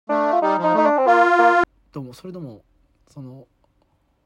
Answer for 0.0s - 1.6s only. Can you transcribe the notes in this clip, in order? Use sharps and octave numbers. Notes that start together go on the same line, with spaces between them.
A3 D4
F4
G3 D#4
F3
D#4
A3 D#4
D4
C4
A#3 F4
A#3